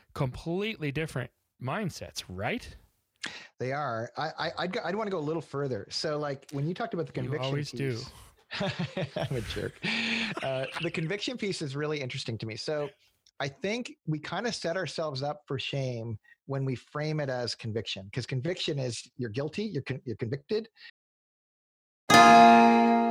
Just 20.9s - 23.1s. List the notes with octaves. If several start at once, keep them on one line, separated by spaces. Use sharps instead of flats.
A#3 F4 G#4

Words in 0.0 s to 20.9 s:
completely different mindsets, right? They are. I, I I'd, I'd want to go a little further. So like when you talked about the conviction, you always piece, do. I'm a jerk. Uh, the conviction piece is really interesting to me. So I think we kind of set ourselves up for shame when we frame it as conviction, because conviction is you're guilty, you're con- you're convicted,